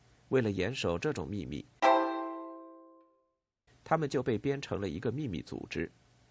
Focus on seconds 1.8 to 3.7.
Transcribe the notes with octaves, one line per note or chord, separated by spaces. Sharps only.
E4 G4 A4 C5